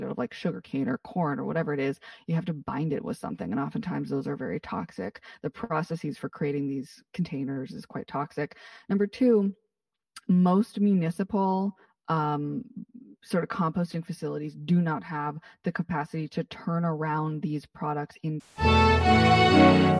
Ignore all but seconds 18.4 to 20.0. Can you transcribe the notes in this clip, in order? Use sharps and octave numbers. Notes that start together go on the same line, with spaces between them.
E2 B2 A3 A4 A5
A2 E3 A3 F#4 F#5
F#2 D#3 A3 C#4